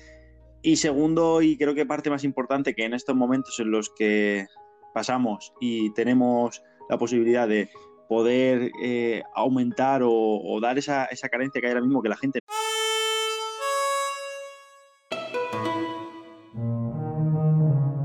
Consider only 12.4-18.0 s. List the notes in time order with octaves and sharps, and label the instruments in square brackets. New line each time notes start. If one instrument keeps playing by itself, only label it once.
[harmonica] A4
C#5
[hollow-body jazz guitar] E5
B4
A2
E4
[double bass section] A#2
D#3
D#3
C#3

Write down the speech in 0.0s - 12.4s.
Y segundo, y creo que parte más importante, que en estos momentos en los que pasamos y tenemos la posibilidad de poder eh, aumentar o, dar esa, esa, carencia que hay ahora mismo, que la gente